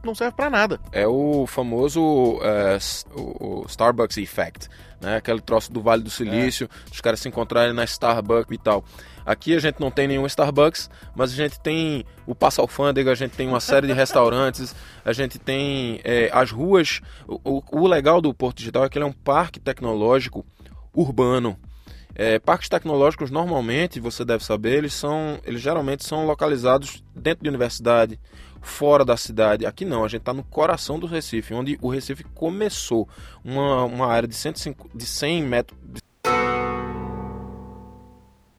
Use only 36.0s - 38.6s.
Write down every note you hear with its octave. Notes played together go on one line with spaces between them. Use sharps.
C2 G#2 B3 F#4 A4 B4 C5 E6